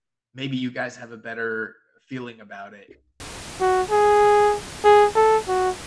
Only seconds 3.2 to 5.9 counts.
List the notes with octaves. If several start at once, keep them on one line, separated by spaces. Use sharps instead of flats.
F#4
G#4
G#4
A4
F#4